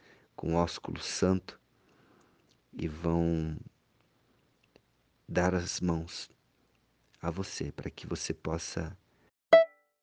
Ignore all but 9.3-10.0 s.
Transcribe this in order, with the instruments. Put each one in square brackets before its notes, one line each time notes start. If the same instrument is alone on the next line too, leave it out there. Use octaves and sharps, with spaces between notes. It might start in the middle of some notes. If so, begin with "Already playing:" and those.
[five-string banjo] E5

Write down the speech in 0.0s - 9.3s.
com ósculo santo e vão dar as mãos a você para que você possa